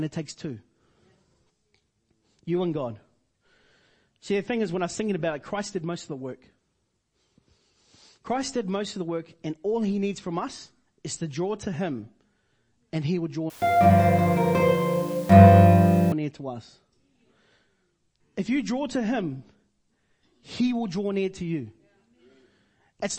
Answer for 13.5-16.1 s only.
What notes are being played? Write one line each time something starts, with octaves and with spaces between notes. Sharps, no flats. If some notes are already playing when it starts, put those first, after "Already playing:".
F5
G2 D3 F3 D5
C5
C5
A#4
C5
G2 F3